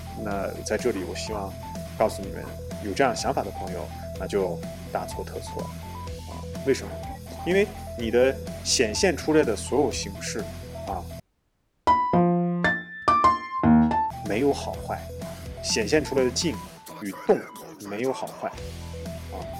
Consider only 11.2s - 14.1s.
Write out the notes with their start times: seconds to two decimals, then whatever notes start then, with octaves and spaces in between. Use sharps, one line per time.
11.87 B5
12.13 F3
12.64 A6
13.08 D6
13.24 C6
13.64 D#2
13.91 A5